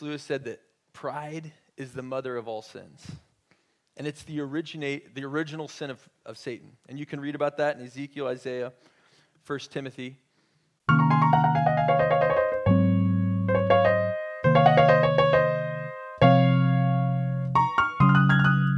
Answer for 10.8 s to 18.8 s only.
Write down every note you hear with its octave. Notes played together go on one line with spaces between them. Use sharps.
C3 D#3 A#3 C#4 C#6 F6
A#5 C#6
G#5 C6
A#5 C#6
F#5 A#5
F#5 A#5
F5 G#5
D#5 F#5
F5 G#5
C#5 F5
C5 D#5
C#5 F5
C5 D#5
C#5
C5 D#5
C5
G#2 F#3 C4 C#5
C5
C#5
C#5 F5
C5 D#5
C3 D#3 A#3 C5
C#5 F5
D#5 F#5
C#5 F5
C5 D#5
C#5
C#5
C5 D#5
C3 F3 C4 C#5 F5
A#5 C#6
C#6 F6
C#3 F#3 C#4 C6 D#6
F6
D#6 F#6
F6 G#6
F6
D#6 F#6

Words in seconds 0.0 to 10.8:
Lewis said that pride is the mother of all sins. And it's the, originate, the original sin of, of Satan. And you can read about that in Ezekiel, Isaiah, 1 Timothy,